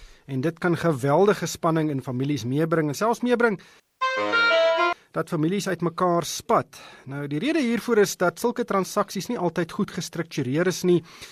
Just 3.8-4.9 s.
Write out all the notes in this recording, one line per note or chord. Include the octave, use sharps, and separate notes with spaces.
C5
G#2
A#4
E4
F4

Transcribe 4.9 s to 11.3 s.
dat families uitmekaar spat. Nou die rede hiervoor is dat sulke transaksies nie altyd goed gestruktureer is nie.